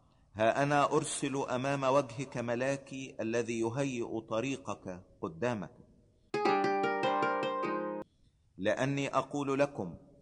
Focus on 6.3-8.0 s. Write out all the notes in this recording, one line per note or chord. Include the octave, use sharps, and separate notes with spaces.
G#4
G3 D4 G4
G4
A#4
G3 D4 C5
A#4
C5
F3 G#3 D#4